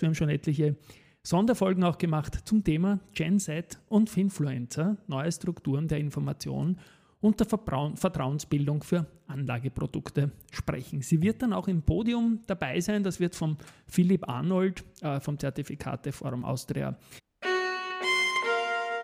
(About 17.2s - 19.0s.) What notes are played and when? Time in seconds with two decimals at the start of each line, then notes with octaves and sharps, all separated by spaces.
17.43 F#4
18.03 C6
18.44 A#4 F5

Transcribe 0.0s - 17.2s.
Wir haben schon etliche Sonderfolgen auch gemacht zum Thema Gen Z und Finfluencer, neue Strukturen der Information und der Vertrauensbildung für Anlageprodukte sprechen. Sie wird dann auch im Podium dabei sein. Das wird von Philipp Arnold äh, vom Zertifikate Forum Austria